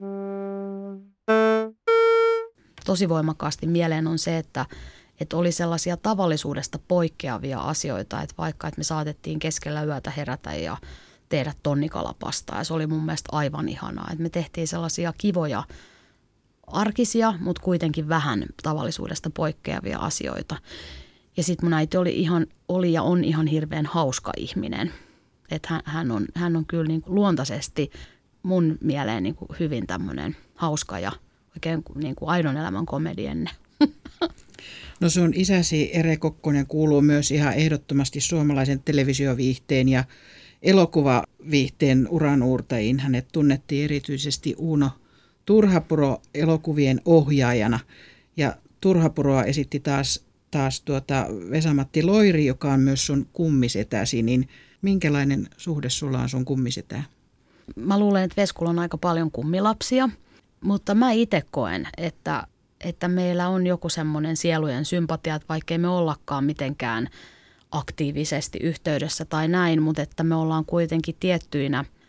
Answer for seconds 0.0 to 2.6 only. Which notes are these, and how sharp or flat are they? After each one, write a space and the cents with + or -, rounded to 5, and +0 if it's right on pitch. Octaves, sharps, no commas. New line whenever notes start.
G3 +10
A3 +5
A#4 -40